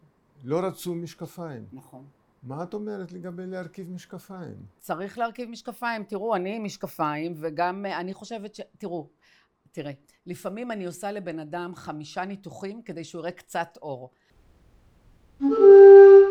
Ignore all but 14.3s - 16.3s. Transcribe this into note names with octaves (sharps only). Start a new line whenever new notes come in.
C#4
A4
G4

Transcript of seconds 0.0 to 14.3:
לא רצו משקפיים. נכון. מה את אומרת לגבי להרכיב משקפיים? צריך להרכיב משקפיים. תראו, אני עם משקפיים, וגם אני חושבת ש... תראו, תראה, לפעמים אני עושה לבן אדם חמישה ניתוחים כדי שהוא יראה קצת אור.